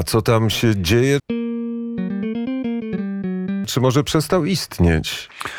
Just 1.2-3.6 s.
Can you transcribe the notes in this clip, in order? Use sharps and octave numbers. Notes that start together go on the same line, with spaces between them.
A#3
F#3
G3
A3
A#3
C4
A#3
A3
F#3
G3
F#3
G3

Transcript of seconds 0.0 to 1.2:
Co tam się dzieje?